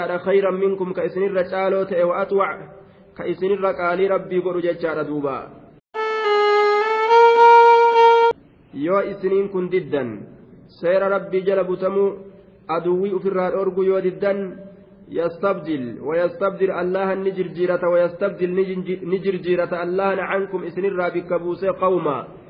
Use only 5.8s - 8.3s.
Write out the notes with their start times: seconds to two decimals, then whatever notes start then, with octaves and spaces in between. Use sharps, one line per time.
5.96 A4
6.25 G#4
6.81 A4
7.09 A#4
7.38 A#4
7.95 A#4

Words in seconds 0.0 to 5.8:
خيرا منكم كاسن الرجالوت وأطوع كاسن الرقالي ربي قر ججار دوبا.